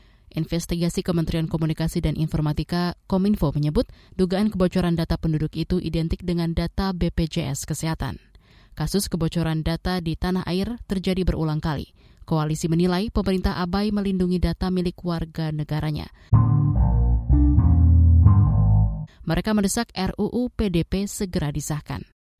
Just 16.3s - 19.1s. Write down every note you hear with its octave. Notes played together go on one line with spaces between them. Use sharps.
A2 D3 F#3 B3
E1 A#1
C2 D4
E2 A#2 C#4
G2 D3 G3 A#3
G#1